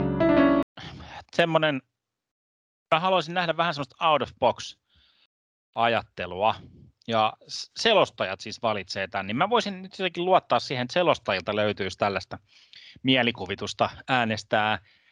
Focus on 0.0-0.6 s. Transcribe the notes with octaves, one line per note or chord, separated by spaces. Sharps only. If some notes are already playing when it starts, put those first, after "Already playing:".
Already playing: C#2 C#3 F#3 D4
E4
D4
C#4 E4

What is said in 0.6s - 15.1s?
semmoinen, mä haluaisin nähdä vähän semmoista out of box ajattelua. Ja selostajat siis valitsee tämän, niin mä voisin nyt jotenkin luottaa siihen, että selostajilta löytyisi tällaista mielikuvitusta äänestää